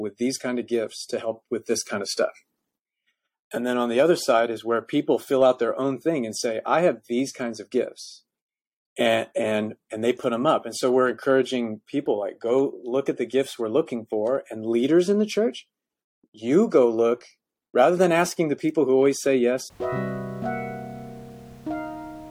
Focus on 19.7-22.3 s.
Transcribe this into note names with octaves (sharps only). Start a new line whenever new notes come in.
F#4 B4 D#5 E5
C3 G3
A#3 E5 F#5
D#4 F5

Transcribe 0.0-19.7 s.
with these kind of gifts to help with this kind of stuff. And then on the other side is where people fill out their own thing and say, I have these kinds of gifts. And, and and they put them up. And so we're encouraging people like go look at the gifts we're looking for and leaders in the church, you go look rather than asking the people who always say yes